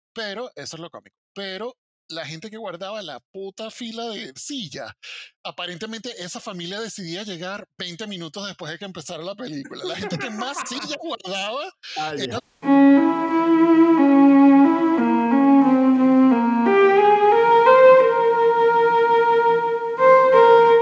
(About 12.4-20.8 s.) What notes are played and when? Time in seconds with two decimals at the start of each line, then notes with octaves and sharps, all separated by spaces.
12.64 C#4
12.97 E4
13.31 E4
13.98 C#4
14.65 E4
14.98 A#3
15.31 C#4
15.64 C4
15.98 C4
16.31 A#3
16.66 G4
16.98 G#4
17.32 A#4
17.66 C5
17.99 A#4
20.00 C5
20.34 A#4